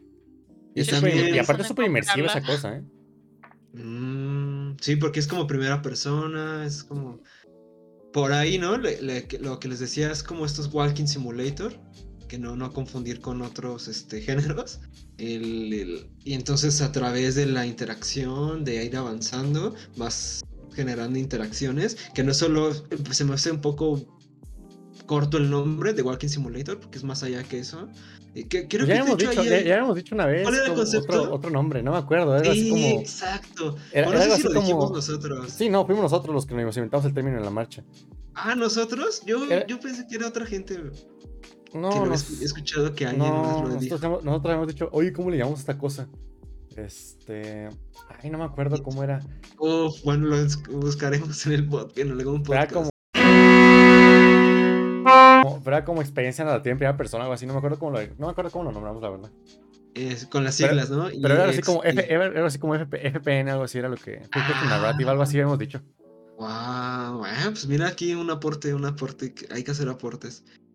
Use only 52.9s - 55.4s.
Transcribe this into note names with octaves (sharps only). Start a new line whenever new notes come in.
F#3 B3
C4